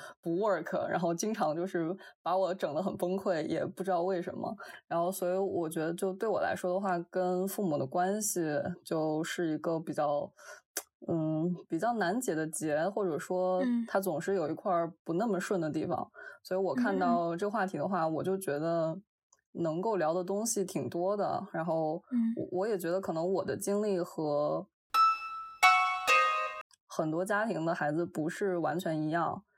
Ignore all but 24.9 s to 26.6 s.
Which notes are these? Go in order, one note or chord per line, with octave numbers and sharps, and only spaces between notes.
E6
F#5 C#6 E6
C5 C#5 D#5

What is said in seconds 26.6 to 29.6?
很多家庭的孩子不是完全一样。